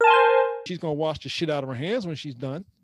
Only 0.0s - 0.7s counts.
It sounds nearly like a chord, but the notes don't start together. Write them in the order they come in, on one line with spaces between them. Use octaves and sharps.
A#4 A5 G#5 C6 C5